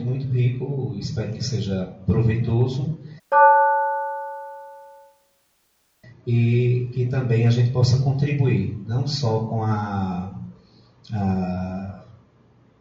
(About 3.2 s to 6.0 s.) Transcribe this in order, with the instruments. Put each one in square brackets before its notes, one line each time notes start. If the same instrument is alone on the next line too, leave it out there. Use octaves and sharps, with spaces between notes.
[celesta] C#5 A5 D6 F#6